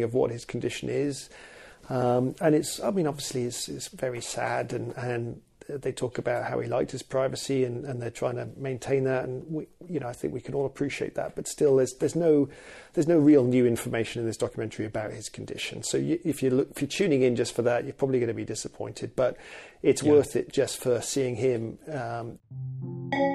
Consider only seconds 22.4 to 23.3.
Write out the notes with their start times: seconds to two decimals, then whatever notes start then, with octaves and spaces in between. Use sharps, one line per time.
22.51 C3
22.82 F3 C4
23.12 F3 C#4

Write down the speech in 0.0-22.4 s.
of what his condition is. Um, and it's, I mean, obviously, it's, it's very sad and, and they talk about how he liked his privacy and, and they're trying to maintain that. And we, you know I think we can all appreciate that. But still there's there's no there's no real new information in this documentary about his condition. So you, if you look if you're tuning in just for that you're probably going to be disappointed. But it's yeah. worth it just for seeing him um,